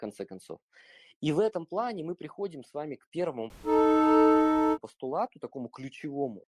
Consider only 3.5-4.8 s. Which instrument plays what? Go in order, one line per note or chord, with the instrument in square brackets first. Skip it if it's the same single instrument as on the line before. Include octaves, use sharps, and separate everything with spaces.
[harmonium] D#4 A4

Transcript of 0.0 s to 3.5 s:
конце концов. И в этом плане мы приходим с вами к первому